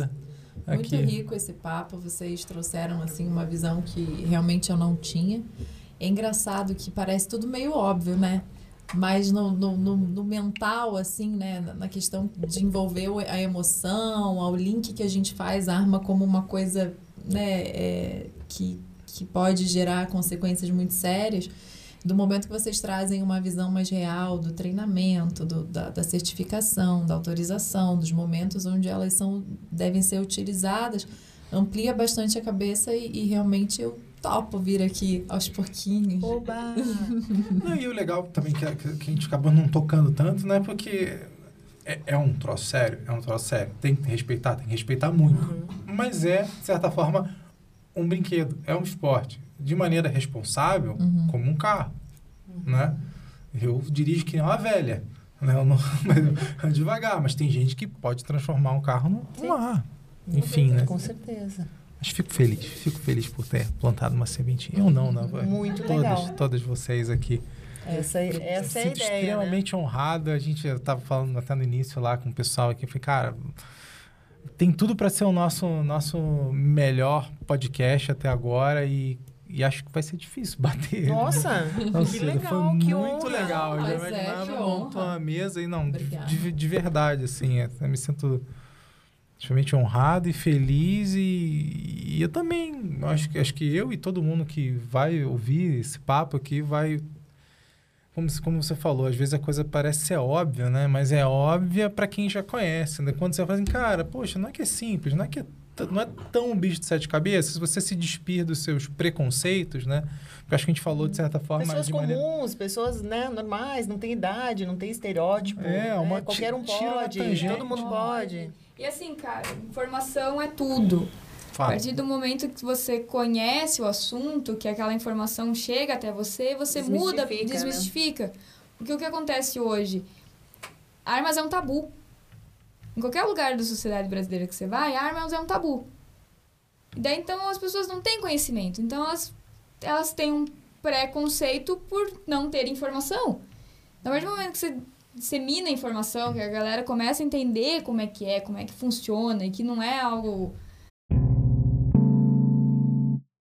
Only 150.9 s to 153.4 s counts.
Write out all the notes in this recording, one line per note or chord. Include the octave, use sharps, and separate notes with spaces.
D#1 A#1 C3
C#3 G3 A3 B3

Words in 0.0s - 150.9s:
Agradeço. Muito Aqui. rico esse papo, vocês trouxeram assim uma visão que realmente eu não tinha. É engraçado que parece tudo meio óbvio, né? Mas no, no, no, no mental, assim, né? Na questão de envolver a emoção, ao link que a gente faz a arma como uma coisa, né? É, que, que pode gerar consequências muito sérias do momento que vocês trazem uma visão mais real do treinamento, do, da, da, certificação, da autorização, dos momentos onde elas são, devem ser utilizadas, amplia bastante a cabeça e, e realmente eu topo vir aqui aos pouquinhos. Oba! não, e o legal também que, que a gente acabou não tocando tanto, né? Porque é, é, um troço sério, é um troço sério. Tem que respeitar, tem que respeitar muito. Uhum. Mas é, de certa forma, um brinquedo, é um esporte de maneira responsável uhum. como um carro, uhum. né? Eu dirijo que nem uma velha, né? Eu não, devagar, mas tem gente que pode transformar um carro num, ar. Enfim, né? Com certeza. Mas fico feliz, fico feliz por ter plantado uma sementinha. Eu não, não. Muito todas, legal. Todas vocês aqui. Essa, essa é a ideia. extremamente né? honrado. A gente estava falando até no início lá com o pessoal aqui. Eu falei, cara, tem tudo para ser o nosso, nosso melhor podcast até agora. E e acho que vai ser difícil bater. Nossa, Nossa que legal, foi que muito honra. legal. Eu já é, imaginava montar uma mesa e não, de, de, verdade, assim, é, eu me sinto extremamente honrado e feliz e, e, eu também acho que acho que eu e todo mundo que vai ouvir esse papo aqui vai como, como você falou, às vezes a coisa parece ser óbvia, né? Mas é óbvia para quem já conhece, né? Quando você fala assim, cara, poxa, não é que é simples, não é que é não é tão um bicho de sete cabeças, se você se despir dos seus preconceitos, né? Porque acho que a gente falou de certa forma. Pessoas comuns, maneira... pessoas né, normais, não tem idade, não tem estereótipo. É, né? uma qualquer um pode, todo mundo pode. E assim, cara, informação é tudo. A partir do momento que você conhece o assunto, que aquela informação chega até você, você muda, desmistifica. Né? Porque o que acontece hoje? Armas é um tabu. Em qualquer lugar da sociedade brasileira que você vai, armas é um tabu. E daí, então, as pessoas não têm conhecimento. Então, elas, elas têm um preconceito por não ter informação. Então, a partir do momento que você dissemina a informação, que a galera começa a entender como é que é, como é que funciona, e que não é algo